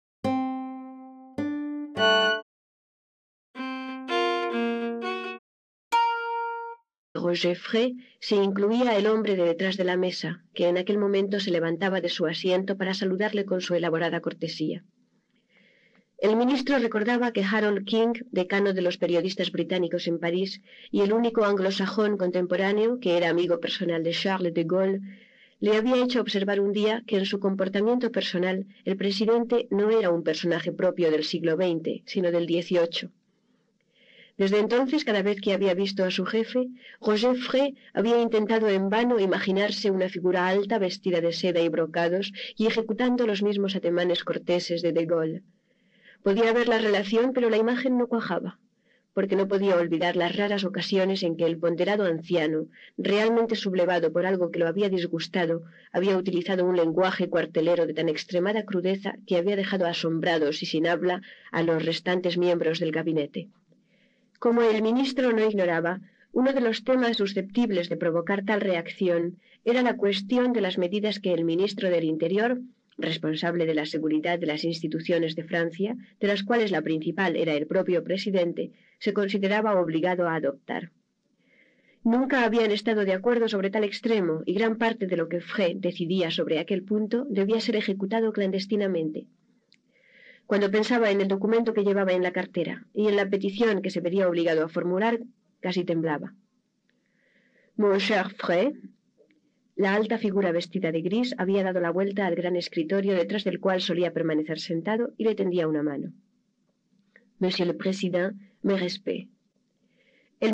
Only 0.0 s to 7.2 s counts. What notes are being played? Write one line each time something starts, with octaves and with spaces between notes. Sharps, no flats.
C4
D4
G3 A3 F#6
C4
F4 A#4
A#3
F#4
A#4